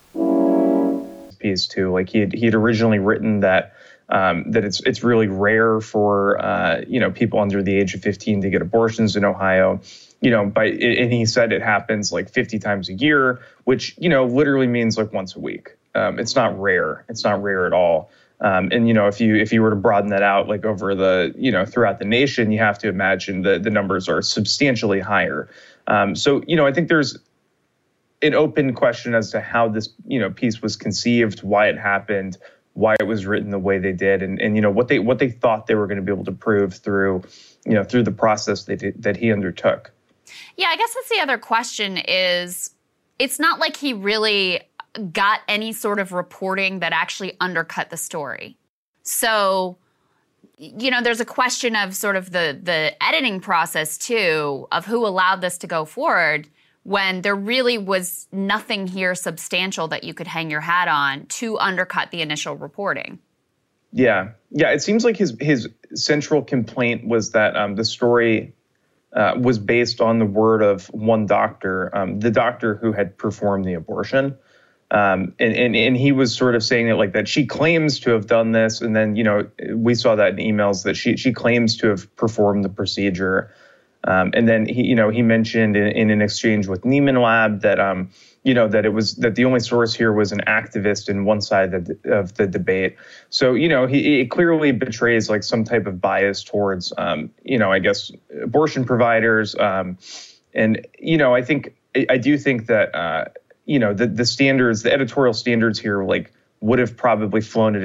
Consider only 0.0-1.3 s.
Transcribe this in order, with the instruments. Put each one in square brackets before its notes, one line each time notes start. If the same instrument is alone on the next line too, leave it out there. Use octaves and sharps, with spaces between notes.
[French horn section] F#3 G3 A#3 C#4 E4